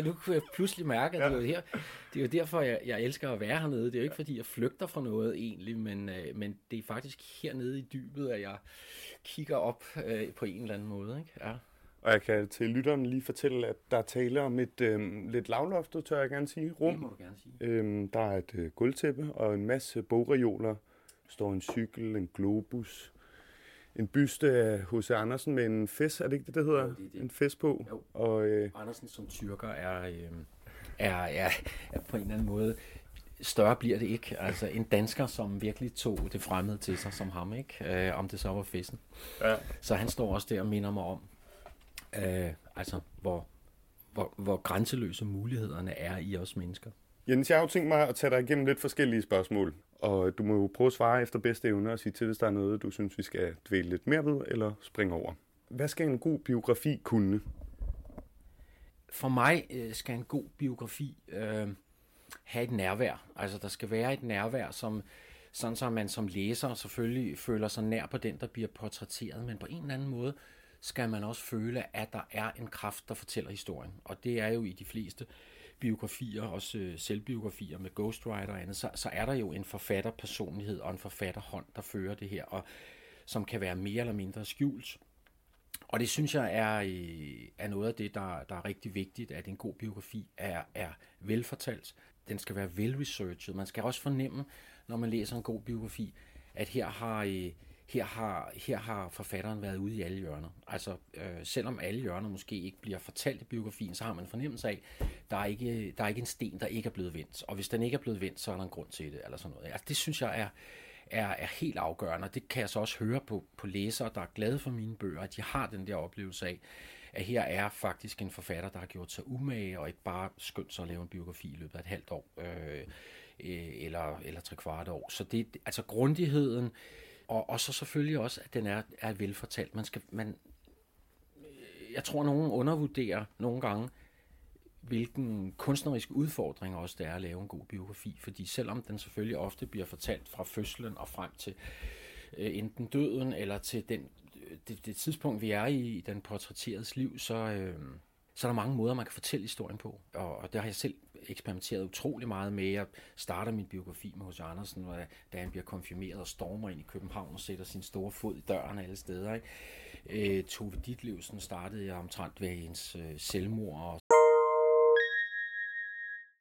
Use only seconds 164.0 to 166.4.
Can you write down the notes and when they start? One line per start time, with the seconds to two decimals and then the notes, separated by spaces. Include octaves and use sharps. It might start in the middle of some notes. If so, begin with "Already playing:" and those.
164.11 A#4 D#5 C6
164.96 G#6 A#6